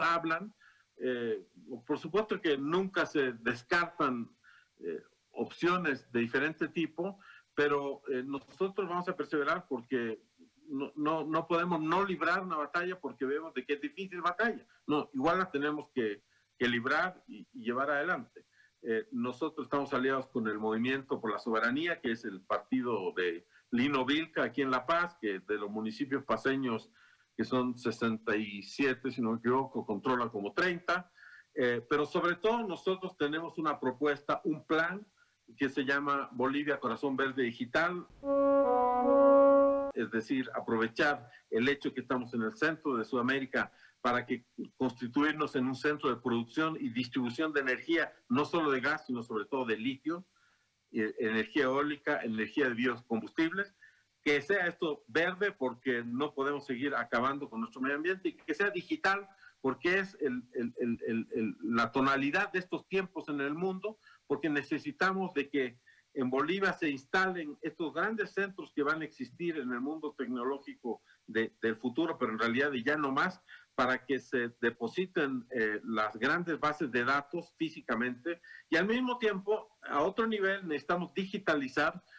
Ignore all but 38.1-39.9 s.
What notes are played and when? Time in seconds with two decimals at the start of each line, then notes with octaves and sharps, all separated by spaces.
38.24 C#4
38.64 B3
39.04 C#4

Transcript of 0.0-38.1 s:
hablan, eh, por supuesto que nunca se descartan opciones de diferente tipo, pero nosotros vamos a perseverar porque no, no, no, podemos no librar una batalla porque vemos de que es difícil batalla. No, igual la tenemos que, que librar y, llevar adelante. Eh, nosotros estamos aliados con el Movimiento por la Soberanía, que es el partido de Lino Vilca aquí en La Paz, que de los municipios paseños, que son 67, si no me equivoco, controla como 30. Eh, pero sobre todo nosotros tenemos una propuesta, un plan que se llama Bolivia Corazón Verde Digital,